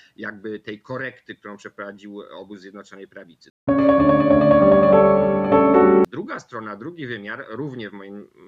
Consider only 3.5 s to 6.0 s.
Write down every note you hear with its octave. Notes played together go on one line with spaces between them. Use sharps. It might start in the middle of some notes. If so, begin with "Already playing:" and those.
C#3 C#5
D5
C#5
D2 D5
C#5
D5
D2 C#5
D5
C#5
G3 D5
C#5
D5
G3 A4 C#5
G3
D5
C#3 A4 C#5
F#4 A4
G3